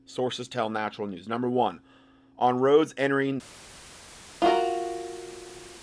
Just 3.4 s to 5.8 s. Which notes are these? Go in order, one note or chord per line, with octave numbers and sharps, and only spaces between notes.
F4 F#4 A#4